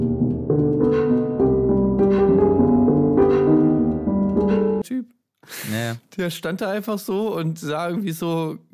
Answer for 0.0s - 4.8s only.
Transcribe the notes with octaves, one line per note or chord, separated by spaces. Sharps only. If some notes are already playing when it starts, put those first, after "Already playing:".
Already playing: E1 D#2 G4
E1
D3
B3 A4
B2
C2 G4
G3
G3 G4
G4
F#2
G#4
G1
D3
B3 G4
D#3
D#2
G3
G3 G#4
A4